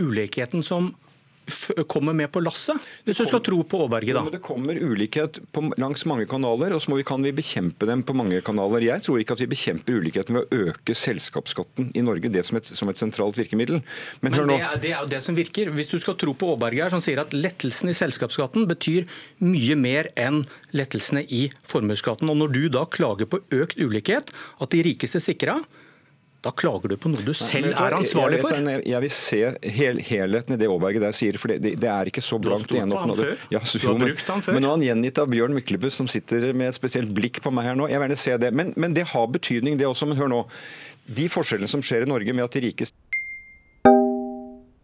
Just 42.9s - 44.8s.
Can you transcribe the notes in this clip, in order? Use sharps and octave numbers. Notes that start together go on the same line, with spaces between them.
C7
B3 G4 D#5 G5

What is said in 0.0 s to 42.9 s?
ulikheten som kommer med på lasset, hvis du skal tro på Aaberge? da. Ja, det kommer ulikhet på, langs mange kanaler, og så vi, kan vi bekjempe dem på mange kanaler. Jeg tror ikke at vi bekjemper ulikheten ved å øke selskapsskatten i Norge, det som et, som et sentralt virkemiddel. Men, Men det, er, det, er, jo det som virker. Hvis du skal tro på Aaberge her, som sier at lettelsen i selskapsskatten betyr mye mer enn lettelsene i formuesskatten. Og når du da klager på økt ulikhet, at de rikeste sikrer av, da klager du på noe du selv er ansvarlig for. Jeg, vil se hel, helheten i det Aaberge der sier, for det, det, er ikke så blankt. Du har stått på han før. Ja, så, du har brukt han før. Men nå er han gjengitt av Bjørn Myklebust, som sitter med et spesielt blikk på meg her nå. Jeg vil gjerne se det. Men, men det har betydning, det også. Men hør nå. De forskjellene som skjer i Norge med at de rike